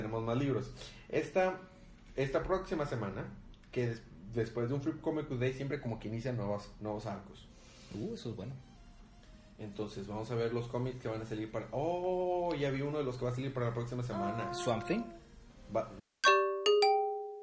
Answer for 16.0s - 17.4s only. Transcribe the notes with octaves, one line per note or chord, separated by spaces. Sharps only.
G4 D5 C#6 G6
G#4
G5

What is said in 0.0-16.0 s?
tenemos más libros. Esta, esta próxima semana, que des- después de un Free Comic Day siempre como que inician nuevos, nuevos arcos. Uh, eso es bueno. Entonces vamos a ver los cómics que van a salir para... Oh, ya vi uno de los que va a salir para la próxima semana. Swamp Thing. Va-